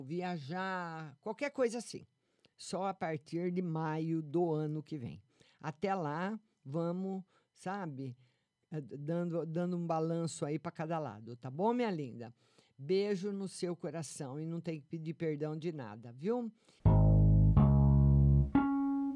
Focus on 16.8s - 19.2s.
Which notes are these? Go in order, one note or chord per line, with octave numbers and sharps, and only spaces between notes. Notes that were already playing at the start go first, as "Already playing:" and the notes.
G#1
C#2
C#4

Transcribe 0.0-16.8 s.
viajar, qualquer coisa assim só a partir de maio do ano que vem. Até lá, vamos, sabe, eh, dando, dando um balanço aí para cada lado, tá bom, minha linda? Beijo no seu coração e não tem que pedir perdão de nada, viu?